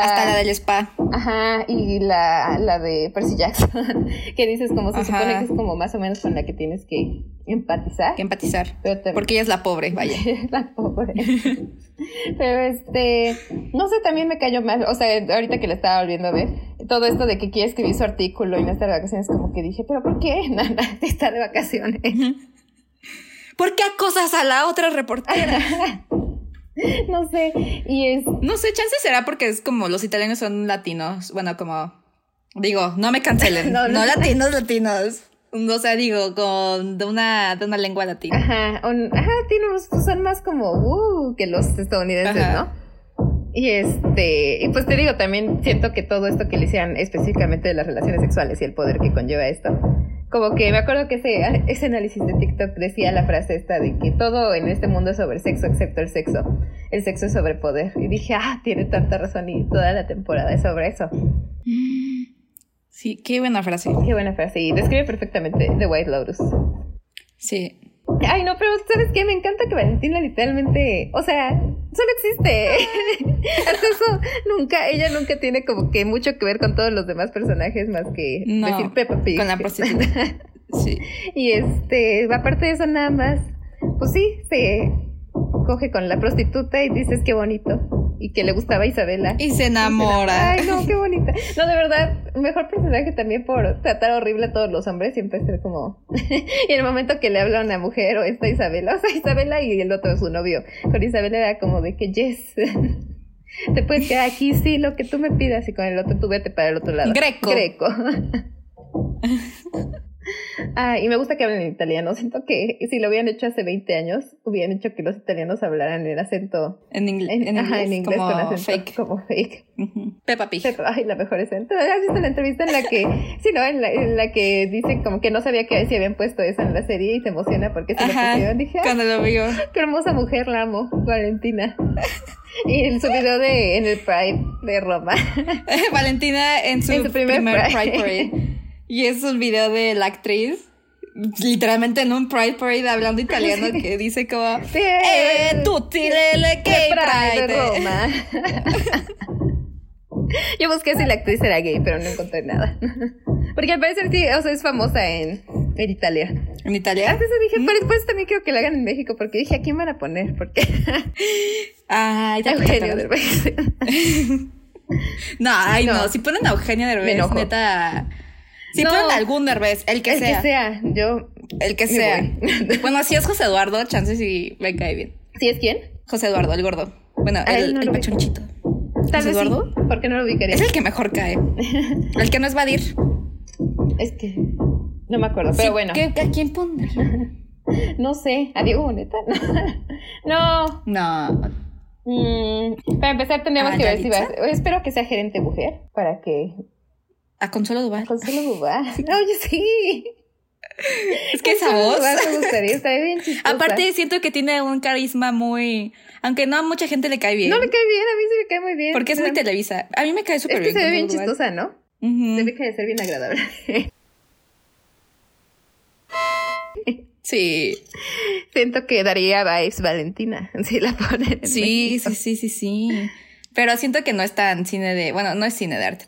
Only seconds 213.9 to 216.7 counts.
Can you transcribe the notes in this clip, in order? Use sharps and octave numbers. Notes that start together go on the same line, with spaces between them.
E5 C6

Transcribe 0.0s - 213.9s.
Hasta la del spa. Ajá, y la, la de Percy Jackson, que dices como se Ajá. supone que es como más o menos con la que tienes que empatizar. Que empatizar. Porque ella es la pobre, vaya. la pobre. Pero este, no sé, también me cayó mal, o sea, ahorita que la estaba volviendo a ver, todo esto de que quiere escribir su artículo y no está de vacaciones, como que dije, pero ¿por qué? Nana está de vacaciones. ¿Por qué acosas a la otra reportera? No sé, y es, No sé, chance será porque es como los italianos son latinos. Bueno, como. Digo, no me cancelen. No, no, no. latinos, latinos. O sea, digo, con de una, de una lengua latina. Ajá, un- ajá, son más como uh, que los estadounidenses, Ajá. ¿no? Y este, y pues te digo, también siento que todo esto que le hicieran específicamente de las relaciones sexuales y el poder que conlleva esto, como que me acuerdo que ese, ese análisis de TikTok decía la frase esta de que todo en este mundo es sobre sexo excepto el sexo. El sexo es sobre poder. Y dije, ah, tiene tanta razón y toda la temporada es sobre eso. Sí, qué buena frase. Qué buena frase. Y describe perfectamente The White Lotus. Sí. Ay, no, pero ¿sabes qué? Me encanta que Valentina literalmente, o sea, solo existe. Hasta eso, nunca, ella nunca tiene como que mucho que ver con todos los demás personajes más que No, decir Peppa Pig. con la prostituta. Sí. y este, aparte de eso nada más, pues sí, se coge con la prostituta y dices qué bonito. Y que le gustaba a Isabela. Y se enamora. Ay, no, qué bonita. No, de verdad, mejor personaje también por tratar horrible a todos los hombres, siempre ser como... y en el momento que le habla a una mujer o esta Isabela, o sea, Isabela y el otro su novio, con Isabela era como de que, yes, te puedes quedar aquí, sí, lo que tú me pidas, y con el otro tú vete para el otro lado. Greco. Greco. Ah, y me gusta que hablen en italiano. Siento que si lo hubieran hecho hace 20 años, hubieran hecho que los italianos hablaran en acento. En, ingl- En, en inglés, ajá, en inglés como con acento fake. como fake. Ujú. Peppa Pig. Ay, la mejor acento. ¿Has visto la entrevista en la que, sí, no, en la, en la que dice como que no sabía que si habían puesto eso en la serie y se emociona porque se lo pusieron? Dije, ah, Cuando lo vio. qué hermosa mujer, la amo, Valentina. Y en su video de, en el Pride de Roma. Valentina en su, En su primer primer, Pride. Pride Parade. Y es un video de la actriz. Literalmente en un Pride Parade hablando italiano que dice como Eh, tutti le gay Pride de. Roma. Yo busqué si la actriz era gay, pero no encontré nada. Porque al parecer sí, o sea, es famosa en, en Italia. ¿En Italia? Antes dije, pero después también quiero que la hagan en México, porque dije, ¿a quién van a poner? Porque Ay, ya Eugenio Derbez. No, ay, no. No. Si ponen a Eugenia Derbez, neta. Si No. ponen algún Derbez, el que El sea. que sea, yo... El que sea. voy. bueno, si es José Eduardo, chances sí me cae bien. ¿Sí es quién? José Eduardo, el gordo. Bueno, el, no el pechonchito. Tal ¿José vez Eduardo? sí, porque no lo ubicaría. Es el que mejor cae. El que no es Vadir. Es que no me acuerdo, pero Sí, bueno. ¿qué- ¿A quién pondría? No sé, a Diego Boneta. No. No. Mm, para empezar tendríamos ¿A que ver si va Yalitza? a Espero que sea gerente mujer para que A Consuelo Duval. Consuelo Duval. Oye, sí. Es que esa voz. Me gustaría, estaría bien chistosa. Aparte, siento que tiene un carisma muy. Aunque no a mucha gente le cae bien. No me cae bien, a mí sí me cae muy bien. Porque es muy televisa. A mí me cae Es súper que bien. se ve bien Duval. chistosa, ¿no? Ujú. Se ve que de ser bien agradable.